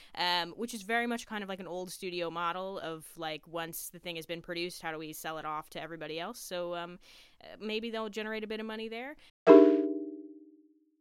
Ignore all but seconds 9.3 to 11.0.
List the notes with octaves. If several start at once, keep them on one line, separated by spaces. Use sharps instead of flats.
D4 D#4 G4 G#4 A#4 E5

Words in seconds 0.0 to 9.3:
um, which is very much kind of like an old studio model of like once the thing has been produced, how do we sell it off to everybody else? So um, uh, maybe they'll generate a bit of money there.